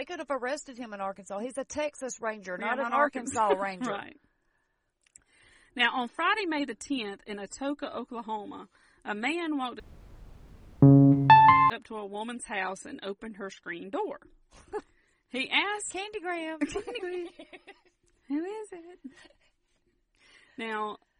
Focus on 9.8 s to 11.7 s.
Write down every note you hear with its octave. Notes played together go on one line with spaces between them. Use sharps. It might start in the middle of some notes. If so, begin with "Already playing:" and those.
C#3
A5
C6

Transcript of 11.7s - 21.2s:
up to a woman's house and opened her screen door. He asked, Candy Graham. Candy Graham. Who is it? Now,